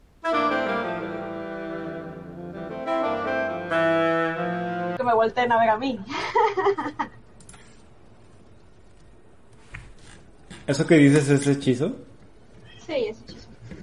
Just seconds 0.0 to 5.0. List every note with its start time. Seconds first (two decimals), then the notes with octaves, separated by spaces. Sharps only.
0.24 E4
0.32 A2 E3 A#3 D4
0.49 A3 C4
0.66 G3 A#3
0.83 F3 A3
1.00 E3 G3
1.68 F2 D3
2.34 F3
2.51 E3 G3
2.68 A3 C4
2.85 C4 E4
3.02 G2 E3 A#3 D4
3.24 A3 C4
3.46 F3
3.70 E3
4.36 A2 E3 F3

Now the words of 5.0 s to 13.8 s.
que me volteen a ver a mí. ¿Eso que dices es hechizo? Sí, es hechizo.